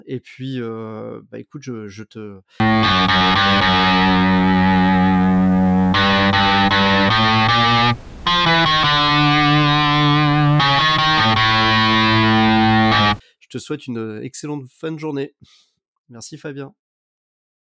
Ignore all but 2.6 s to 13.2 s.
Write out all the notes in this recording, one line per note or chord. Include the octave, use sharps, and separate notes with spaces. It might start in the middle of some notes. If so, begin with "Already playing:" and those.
Already playing: A2
F#2
F#2
G2
F#2
G2
G2
G2
A2
A#2
F3
E3
D#3
D3
C#3
D#3
D#3
A2
A2
G#2